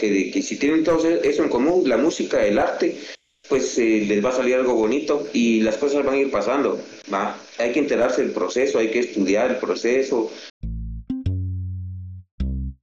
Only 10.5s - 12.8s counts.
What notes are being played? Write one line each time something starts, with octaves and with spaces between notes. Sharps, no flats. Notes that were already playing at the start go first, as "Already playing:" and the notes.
A1
C4
F#2
C2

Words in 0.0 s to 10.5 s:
Que, que si tienen todos eso en común, la música, el arte, pues eh, les va a salir algo bonito y las cosas van a ir pasando. ¿va? Hay que enterarse del proceso, hay que estudiar el proceso,